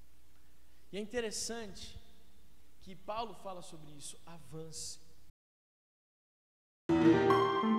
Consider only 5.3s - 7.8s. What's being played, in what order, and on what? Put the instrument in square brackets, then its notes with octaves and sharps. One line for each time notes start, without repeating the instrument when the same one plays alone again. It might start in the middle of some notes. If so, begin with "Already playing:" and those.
[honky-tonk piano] E2 [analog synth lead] E4
[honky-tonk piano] A#2 D#3
[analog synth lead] G4
[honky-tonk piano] C6
[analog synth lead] A3